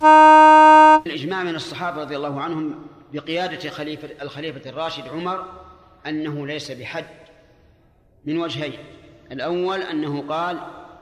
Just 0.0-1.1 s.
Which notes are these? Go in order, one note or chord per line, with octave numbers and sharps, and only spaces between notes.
D#4